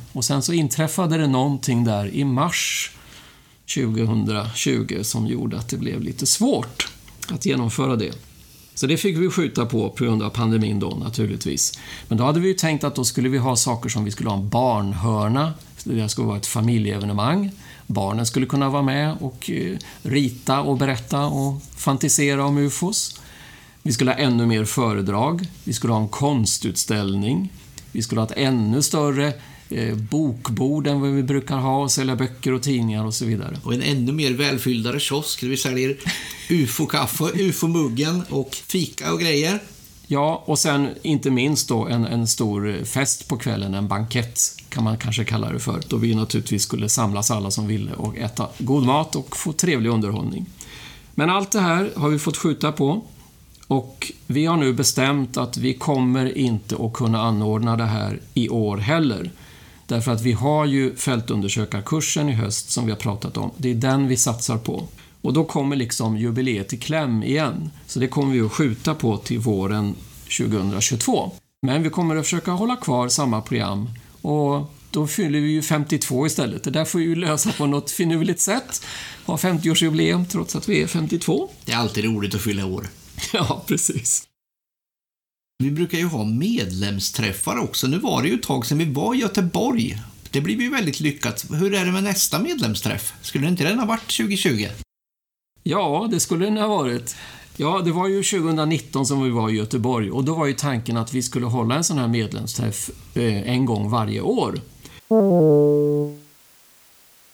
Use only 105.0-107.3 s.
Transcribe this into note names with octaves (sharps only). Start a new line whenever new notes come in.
A3
G3
F3
D#3
D3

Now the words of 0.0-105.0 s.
Och sen så inträffade det någonting där i mars 2020 som gjorde att det blev lite svårt att genomföra det. Så det fick vi skjuta på på grund av pandemin då naturligtvis. Men då hade vi ju tänkt att då skulle vi ha saker som vi skulle ha en barnhörna. Det skulle vara ett familjeevenemang. Barnen skulle kunna vara med och eh, rita och berätta och fantisera om UFOs. Vi skulle ha ännu mer föredrag. Vi skulle ha en konstutställning. Vi skulle ha ett ännu större eh, bokbord än vad vi brukar ha och sälja böcker och tidningar och så vidare. Och en ännu mer välfylldare kiosk där vi säljer ufo-kaffe, ufo-muggen och fika och grejer. Ja, och sen inte minst då en, en stor fest på kvällen, en bankett kan man kanske kalla det för. Då vi naturligtvis skulle samlas alla som ville och äta god mat och få trevlig underhållning. Men allt det här har vi fått skjuta på och vi har nu bestämt att vi kommer inte att kunna anordna det här i år heller. Därför att vi har ju fältundersökarkursen i höst som vi har pratat om. Det är den vi satsar på. Och då kommer liksom jubileet i kläm igen. Så det kommer vi att skjuta på till våren 2022. Men vi kommer att försöka hålla kvar samma program och då fyller vi ju 52 istället. Det där får vi ju lösa på något finurligt sätt. Ha 50-årsjubileum trots att vi är 52. Det är alltid roligt att fylla år. Ja, precis. Vi brukar ju ha medlemsträffar också. Nu var det ju ett tag sedan vi var i Göteborg. Det blev ju väldigt lyckat. Hur är det med nästa medlemsträff? Skulle inte den ha varit 2020? Ja, det skulle den ha varit. Ja, det var ju 2019 som vi var i Göteborg och då var ju tanken att vi skulle hålla en sån här medlemsträff eh, en gång varje år.